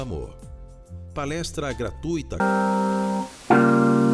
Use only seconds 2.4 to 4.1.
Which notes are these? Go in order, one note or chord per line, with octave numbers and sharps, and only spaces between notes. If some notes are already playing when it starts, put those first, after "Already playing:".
Already playing: G3 C4 G4 A#4
C#3 G3 A#3 F4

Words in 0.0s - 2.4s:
Amor. Palestra gratuita